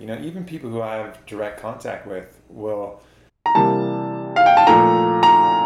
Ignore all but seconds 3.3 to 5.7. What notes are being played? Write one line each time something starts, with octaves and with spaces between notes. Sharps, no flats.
A#5
C3 E3 G3 A#3 A5
F5
G5
A5
A#2 F3 A3 A#5
A#5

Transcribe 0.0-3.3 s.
You know even people who i have direct contact with will